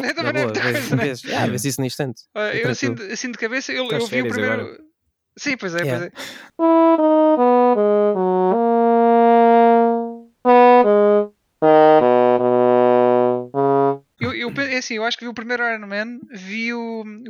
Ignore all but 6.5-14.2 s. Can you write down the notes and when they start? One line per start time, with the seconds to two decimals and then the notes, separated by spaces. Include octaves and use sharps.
6.60 E4
6.98 D#4
7.38 B3
7.76 G#3
8.15 F#3
8.53 A#3
10.46 B3
10.84 G#3
11.62 D#3
12.01 B2
12.40 B2
13.55 C#3